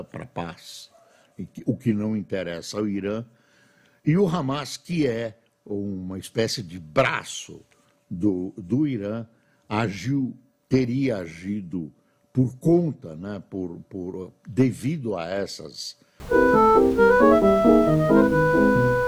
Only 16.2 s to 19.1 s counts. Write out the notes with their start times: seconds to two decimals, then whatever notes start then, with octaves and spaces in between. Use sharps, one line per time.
16.31 C4 E4 G4 A#4 B4
16.53 A3 A4
16.75 C4 E4 G4 A#4
16.97 G3 A#4
17.09 B4
17.20 A#3 D#4 G#4 C#5
17.31 E5
17.42 G3 E5
17.64 A#3 D#4 G#4
17.86 D#3 D#5
17.98 D#5
18.08 G#3 C4 E4 A#4
18.15 C5
18.20 B4
18.30 D#3 B4
18.53 G#3 C4 E4
18.75 B2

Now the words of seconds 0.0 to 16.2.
para paz, o que não interessa ao Irã, e o Hamas, que é uma espécie de braço do, do Irã, agiu, teria agido por conta, né, por, por, devido a essas